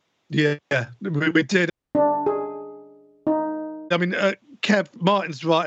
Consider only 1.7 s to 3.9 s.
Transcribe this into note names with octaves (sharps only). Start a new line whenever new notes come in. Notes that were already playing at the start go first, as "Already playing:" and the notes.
D4
G#4
D#4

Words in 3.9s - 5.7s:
I mean, uh, Kev Martin's right.